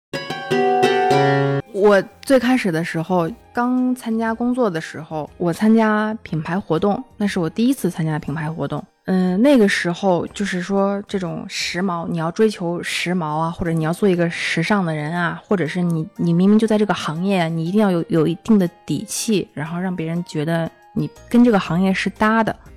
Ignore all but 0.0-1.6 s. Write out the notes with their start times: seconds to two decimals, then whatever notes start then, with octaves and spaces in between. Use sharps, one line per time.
0.14 C#5 B5
0.30 G5
0.51 B3 G4
0.83 G4 A4 F#5 G5
1.10 C#3 B5 D6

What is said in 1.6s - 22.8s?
我最开始的时候，刚参加工作的时候，我参加品牌活动，那是我第一次参加品牌活动。嗯，那个时候就是说，这种时髦，你要追求时髦啊，或者你要做一个时尚的人啊，或者是你你明明就在这个行业，你一定要有有一定的底气，然后让别人觉得你跟这个行业是搭的。